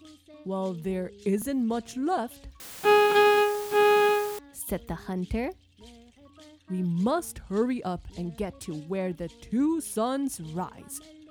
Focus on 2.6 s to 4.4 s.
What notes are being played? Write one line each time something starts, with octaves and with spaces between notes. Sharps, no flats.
G#4
G#4
G#4